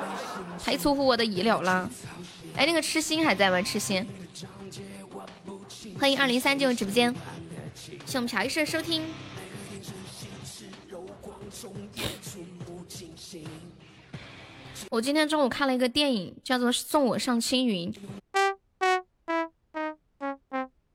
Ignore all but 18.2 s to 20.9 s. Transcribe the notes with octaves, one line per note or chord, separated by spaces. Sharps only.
G4
F#4
E4
D#4
C#4
C4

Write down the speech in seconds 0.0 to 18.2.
太出乎我的意料了！哎，那个痴心还在吗？痴心，欢迎二零三进入直播间。谢我们乔医生收听。我今天中午看了一个电影，叫做《送我上青云》，